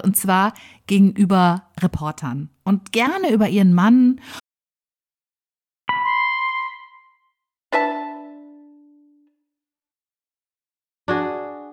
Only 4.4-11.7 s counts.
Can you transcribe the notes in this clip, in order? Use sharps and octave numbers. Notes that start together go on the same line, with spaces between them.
B5
C6
D4 B4 E5 A5
D4 F#4 G#4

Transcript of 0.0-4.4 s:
Und zwar gegenüber Reportern und gerne über ihren Mann